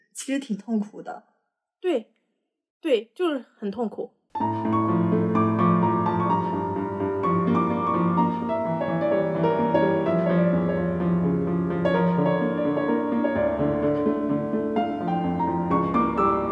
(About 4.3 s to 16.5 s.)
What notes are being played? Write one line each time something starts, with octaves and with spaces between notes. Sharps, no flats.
A5
A2 A#5
A2
C#6
F3
A3
A2 D6
F3 C#6
F3 A#5
F3 A5
C#6
G2 A#5
G2
G2
G2
F3 C#6
A#3
D6
A#3
C#6
F3
A#3 A#5
A#3
E5
E3
C#5
E3
D5
G3 C#5
E3
A#4
A#3
C#5
G3
F3 E5
F3 C#5
D5
E2
C#5
F3
F3
C#3
F3
F3
C#5
F3 A#4
D3
C#5
A#3
D5
D3
C#5
A#3 A#4
A#3
C#5
D2 D5
D3
D3
A3
D3
A3
A3 F5
F3
G5
F2
A#5
F3
C#2 C#6
A#3 D6
G3 E6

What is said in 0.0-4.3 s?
其实挺痛苦的。对，对，就是很痛苦。